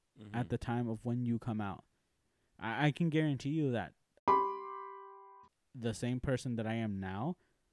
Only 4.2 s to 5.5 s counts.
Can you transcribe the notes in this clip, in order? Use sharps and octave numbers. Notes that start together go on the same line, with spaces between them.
G4 B5 C6 D6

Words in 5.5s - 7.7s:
the same person that i am now